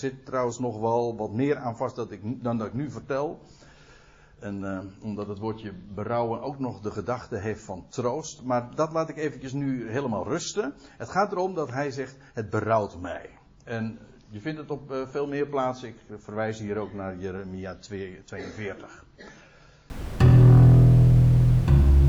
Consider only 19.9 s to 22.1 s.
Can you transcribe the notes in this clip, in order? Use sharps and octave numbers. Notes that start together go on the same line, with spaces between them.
E1
C#2